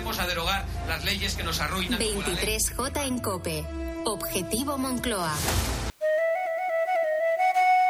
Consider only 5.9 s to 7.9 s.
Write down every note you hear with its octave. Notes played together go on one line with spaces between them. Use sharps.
D#5
E5
F#5
E5
F#5
E5
F#5
E5
D#5
E5
F#5
F#5